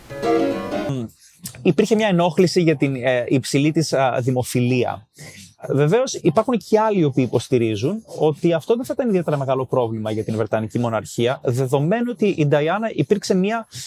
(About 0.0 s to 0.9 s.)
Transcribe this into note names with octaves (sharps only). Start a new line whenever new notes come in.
C#3
E4 G4 A#4 C#5 E5 F5
F#3 C#4
G2 B3
G3 G#3 D4 D#4 F4 G4